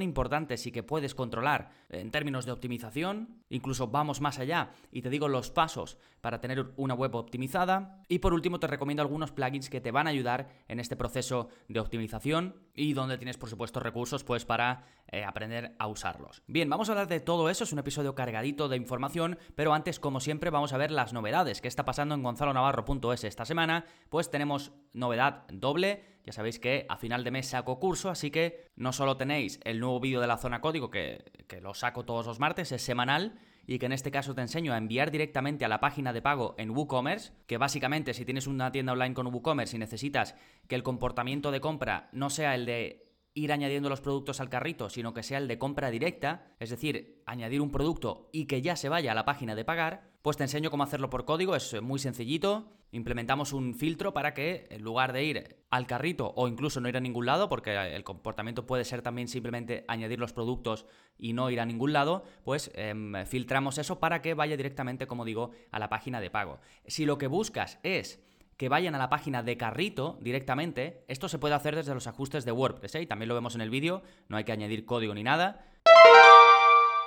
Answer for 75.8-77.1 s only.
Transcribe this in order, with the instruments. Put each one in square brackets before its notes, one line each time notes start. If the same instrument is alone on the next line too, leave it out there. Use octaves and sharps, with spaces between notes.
[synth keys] E5
C6
A#4
G5
D6